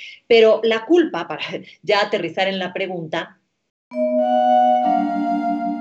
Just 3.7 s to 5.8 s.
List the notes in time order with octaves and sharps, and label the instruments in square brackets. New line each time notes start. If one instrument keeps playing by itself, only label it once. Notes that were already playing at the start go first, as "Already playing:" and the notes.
[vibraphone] B3 D#5
[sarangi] F#5
[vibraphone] G3 A#3 D4 [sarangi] F5